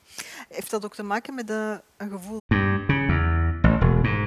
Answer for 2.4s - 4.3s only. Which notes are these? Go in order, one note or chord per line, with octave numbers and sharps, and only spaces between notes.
G2
C#3
E2
A1
E1
G#2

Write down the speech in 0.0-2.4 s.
Heeft dat ook te maken met eh, een gevoel